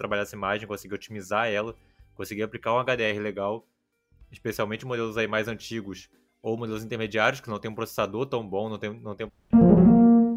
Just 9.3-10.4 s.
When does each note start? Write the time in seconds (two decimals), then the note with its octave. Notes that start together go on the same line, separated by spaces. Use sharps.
9.53 A#3
9.61 F3
9.69 G#3
9.77 F#3
9.85 A#3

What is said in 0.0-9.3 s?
trabalhar essa imagem, conseguir otimizar ela, conseguir aplicar um HDR legal, especialmente modelos aí mais antigos ou modelos intermediários que não tem um processador tão bom, não tem, não tem um